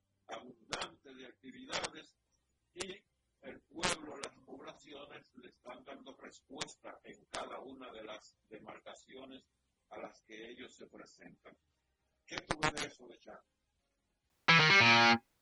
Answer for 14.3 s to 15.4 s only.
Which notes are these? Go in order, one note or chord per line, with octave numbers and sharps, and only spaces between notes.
E3
D#3
G3
A#2